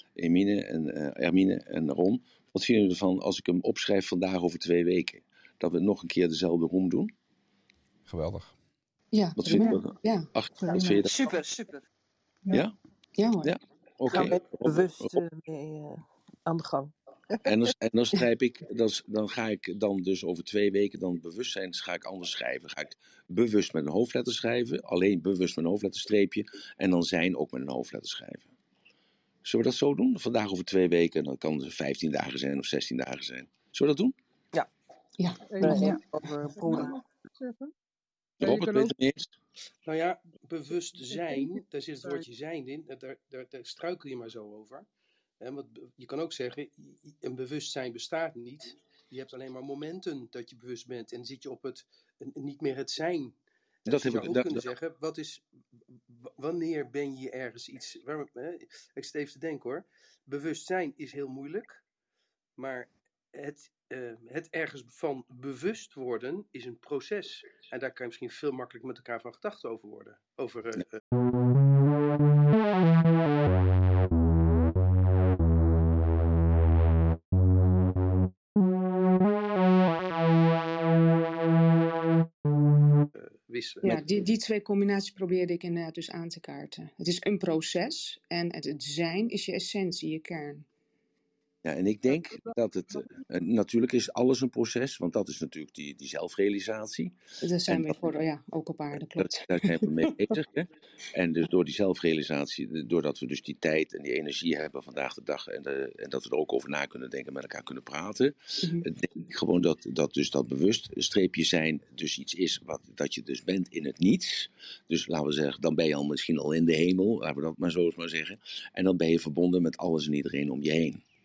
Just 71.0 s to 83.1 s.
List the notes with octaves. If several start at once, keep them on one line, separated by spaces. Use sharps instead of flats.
B2
B2
C#3
D3
D3
A3
G#3
F#3
E3
E3
D3
F#2
E2
F#2
E2
F#2
F#2
G#3
F#3
F#3
G#3
F#3
E3
F#3
E3
D3